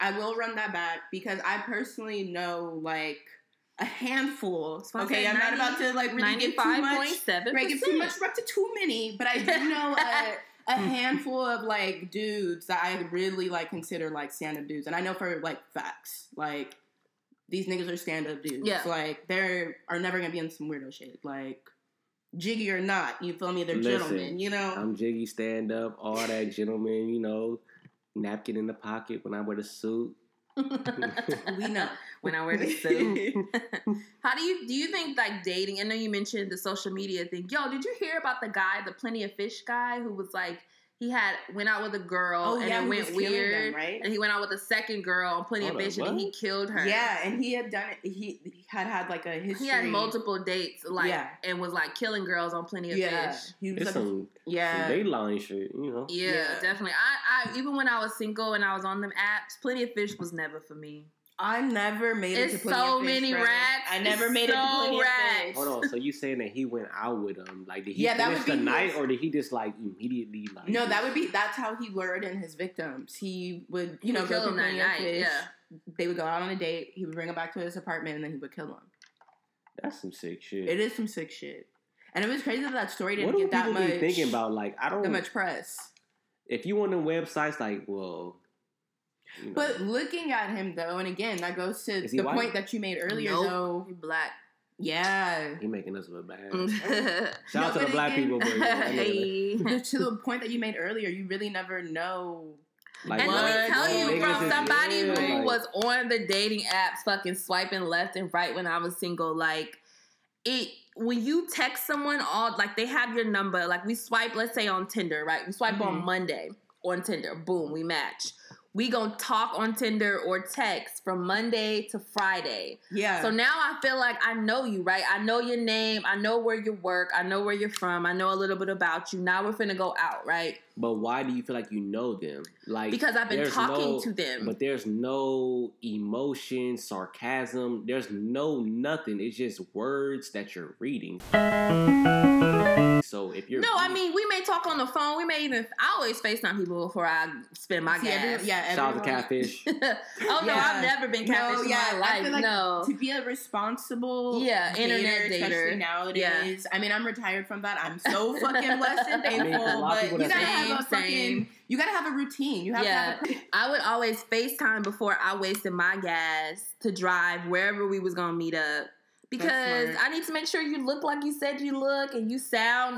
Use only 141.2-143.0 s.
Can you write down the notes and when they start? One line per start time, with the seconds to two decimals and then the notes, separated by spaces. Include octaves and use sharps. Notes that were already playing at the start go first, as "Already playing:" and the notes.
141.34 G#3 E5
141.52 G#3
141.70 E3
141.88 C#4
142.05 E3 F#5
142.24 C#4
142.41 E3 B4
142.53 G#4
142.59 G#3
142.66 D5
142.77 D3 E5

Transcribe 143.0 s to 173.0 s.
So if you're No, I mean we may talk on the phone. We may even. I always Facetime people before I spend my See, gas. every- yeah, shout out to catfish. oh no, Yeah. I've never been No, catfish in yeah, my I life. feel like no. to be a responsible Yeah, internet dater, dater. especially nowadays. I mean, I'm retired from that. I'm so fucking blessed and I mean, thankful. a lot of but you that gotta have a Same, fucking. Same. You gotta have a routine. You have Yeah. to have a. I would always FaceTime before I wasted my gas to drive wherever we was gonna meet up. because. I need to make sure you look like you said you look and you sound